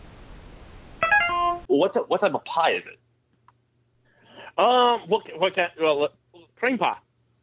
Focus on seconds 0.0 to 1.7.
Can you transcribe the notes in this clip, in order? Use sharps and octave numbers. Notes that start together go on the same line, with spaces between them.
E5
G#5
F5
F4